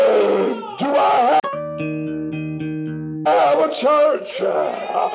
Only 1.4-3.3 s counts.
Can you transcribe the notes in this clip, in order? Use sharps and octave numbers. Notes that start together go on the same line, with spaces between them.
C#5
D#2 D5
D#3
D#2
D#3
D#3
D#2